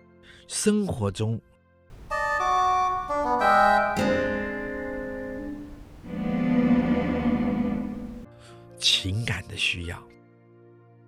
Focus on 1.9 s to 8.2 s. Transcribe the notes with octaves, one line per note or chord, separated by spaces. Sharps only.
D5 D#5 A5
F#4 D6
D4
B3
G#3 E5 G5
G#3 C4 D4
D#2 F3 G#3 B3 D4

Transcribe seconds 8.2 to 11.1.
情感的需要，